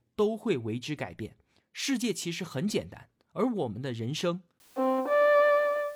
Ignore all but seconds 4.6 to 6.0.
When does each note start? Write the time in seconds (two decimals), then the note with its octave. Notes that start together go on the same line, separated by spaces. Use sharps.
4.77 C4
5.08 D5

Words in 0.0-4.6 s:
都会为之改变。世界其实很简单，而我们的人生